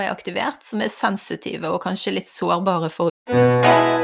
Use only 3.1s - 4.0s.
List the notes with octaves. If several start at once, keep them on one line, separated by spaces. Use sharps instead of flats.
B2 B3
G#3 B3 E4 B4 A5